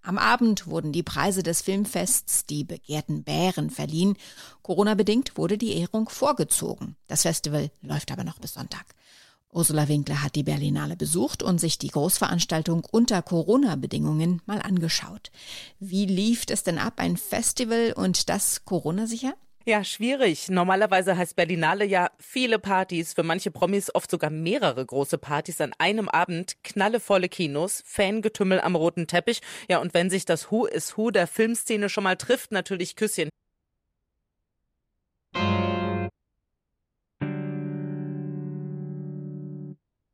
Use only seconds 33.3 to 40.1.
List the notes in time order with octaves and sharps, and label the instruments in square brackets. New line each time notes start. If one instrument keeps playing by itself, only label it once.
[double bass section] G2 F#3 G#3 [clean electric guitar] F4 C5
[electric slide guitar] D3 F#3 G3 D4